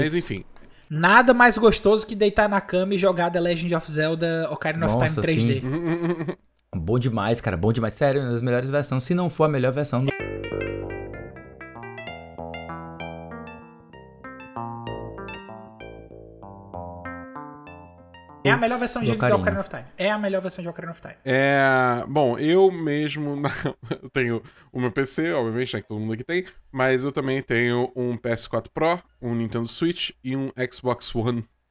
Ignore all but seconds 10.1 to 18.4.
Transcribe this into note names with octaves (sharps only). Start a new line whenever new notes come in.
G4
G1 A4
A#4
G1
C5
A#4
F2
G4
C2 F4
E4
C2
E4
A#2
G4
E5
E2 F5
E2
F5
E3
E2 G5
A#3
A5
E3
C2 A#5
C4
A5
A#2
A1 A#5
G3
A5
A#5
A2
A1 G5
A1
G2
F2
C4
D3
F2 A5
C4
A#5
D3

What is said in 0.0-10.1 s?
Mas enfim. Nada mais gostoso que deitar na cama e jogar The Legend of Zelda Ocarina of Nossa, Time 3D. Uhum. Bom demais, cara. Bom demais. Sério, uma das melhores versões. Se não for a melhor versão do.